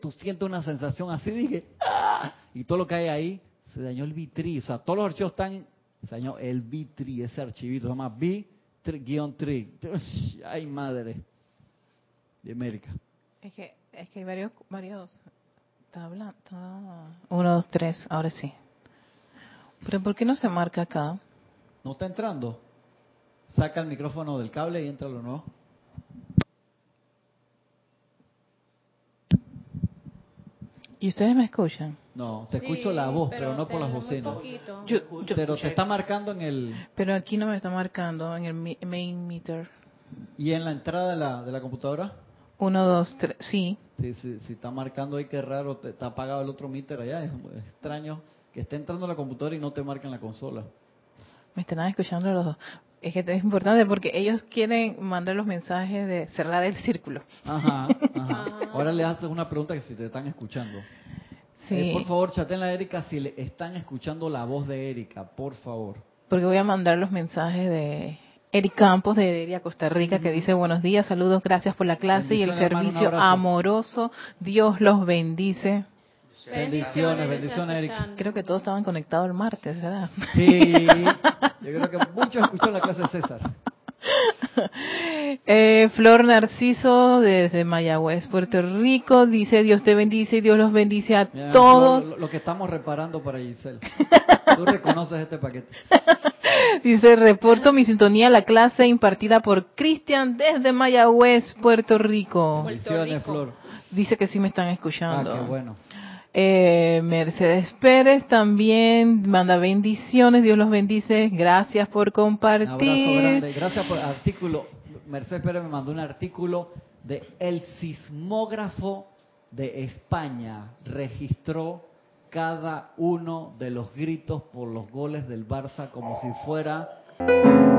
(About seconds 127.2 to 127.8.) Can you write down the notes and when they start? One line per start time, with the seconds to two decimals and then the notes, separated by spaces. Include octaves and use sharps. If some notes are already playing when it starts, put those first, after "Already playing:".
Already playing: F2
127.28 B4
127.43 F#2 C#3 E3 A3 C4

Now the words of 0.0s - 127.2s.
Tú sientes una sensación así, dije, ¡ah! y todo lo que hay ahí se dañó el bitri. O sea, todos los archivos están, se dañó el bitri, ese archivito, se llama B-3. Ay, madre. De América. Es que, es que hay varios, varios está hablando. Uno, dos, tres, ahora sí. Pero ¿por qué no se marca acá? ¿No está entrando? Saca el micrófono del cable y entra lo nuevo. ¿Y ustedes me escuchan? No, te Sí, escucho la voz, pero, no por las bocinas. poquito. Yo, yo- Pero te está marcando en el pero aquí no me está marcando en el mi- main meter. y en la entrada de la, de la computadora. Uno, dos, tres, sí. Sí, sí, sí, está marcando ahí, qué raro, te, está apagado el otro meter allá. Es extraño que esté entrando a la computadora y no te marque en la consola. Me estarán escuchando los dos. Es que es importante porque ellos quieren mandar los mensajes de cerrar el círculo. Ajá, ajá. Ahora le haces una pregunta que si te están escuchando. Sí, Eh, por favor, chaten a Erika si le están escuchando la voz de Erika, por favor. porque voy a mandar los mensajes de Eric Campos de Heredia, Costa Rica, que dice buenos días, saludos, gracias por la clase y el Bendiciones, hermano, servicio amoroso. Dios los bendice. Bendiciones, bendiciones, Erika. Creo que todos estaban conectados el martes, ¿verdad? Sí, yo creo que muchos escucharon la clase de César. Eh, Flor Narciso desde Mayagüez, Puerto Rico, dice Dios te bendice y Dios los bendice a Mira, todos. Flor, Lo, lo que estamos reparando para Giselle. Tú reconoces este paquete. Dice, reporto mi sintonía a la clase impartida por Cristian desde Mayagüez, Puerto Rico. Bendiciones, Flor. Dice que sí me están Ah, escuchando. qué bueno. Eh, Mercedes Pérez también manda bendiciones, Dios los bendice, gracias por Un abrazo compartir. grande. Gracias por el artículo. Mercedes Pérez me mandó un artículo de El sismógrafo de España. Registró cada uno de los gritos por los goles del Barça como si fuera